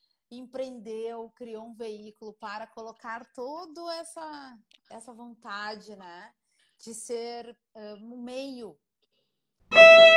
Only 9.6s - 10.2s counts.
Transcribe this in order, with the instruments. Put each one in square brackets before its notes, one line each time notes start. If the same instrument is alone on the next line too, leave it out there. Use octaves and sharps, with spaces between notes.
[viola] E5